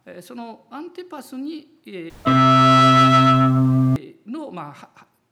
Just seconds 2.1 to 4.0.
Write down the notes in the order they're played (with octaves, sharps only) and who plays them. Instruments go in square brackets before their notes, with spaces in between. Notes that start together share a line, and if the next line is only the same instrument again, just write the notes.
[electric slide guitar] C3 [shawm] E5